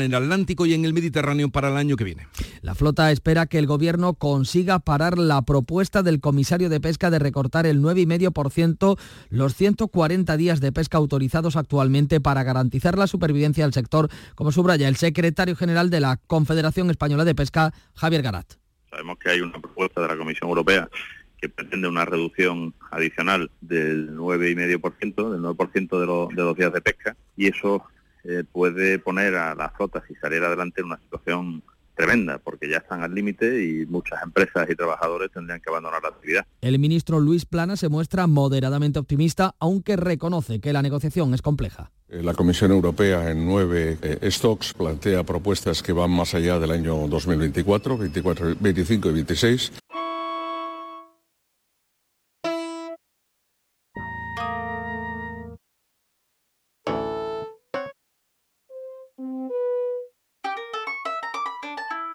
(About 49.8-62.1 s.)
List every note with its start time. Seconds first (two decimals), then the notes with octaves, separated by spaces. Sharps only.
49.91 E4 C#6
52.44 E4
53.96 E2 A2 G3 A#5
54.37 A3 A#3 D#6
56.87 A1 D2 E3 A4 C#5
57.74 C4 C#5 F#5
58.71 C5
59.19 C4
59.50 B4
60.44 G4
60.57 A#4
60.73 A4
60.87 C#6
61.05 E5
61.23 A#5
61.34 D6
61.46 B5
61.63 D4
61.77 A5
61.90 E4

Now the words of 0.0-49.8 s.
el Atlántico y en el Mediterráneo para el año que viene. La flota espera que el gobierno consiga parar la propuesta propuesta del comisario de pesca de recortar el 9,5% los 140 días de pesca autorizados actualmente para garantizar la supervivencia del sector, como subraya el secretario general de la Confederación Española de Pesca, Javier Garat. Sabemos que hay una propuesta de la Comisión Europea que pretende una reducción adicional del 9,5%, del 9% de, los, de los días de pesca, y eso eh, puede poner a las flotas y salir adelante en una situación tremenda, porque ya están al límite y muchas empresas y trabajadores tendrían que abandonar la actividad. El ministro Luis Plana se muestra moderadamente optimista, aunque reconoce que la negociación es compleja. Eh, la Comisión Europea en nueve eh, stocks plantea propuestas que van más allá del año 2024, 24, 25 y 26,